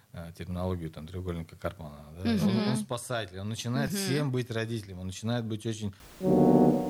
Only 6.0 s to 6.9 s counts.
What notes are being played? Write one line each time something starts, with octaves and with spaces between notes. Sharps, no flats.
D#2 D3 F#3 B3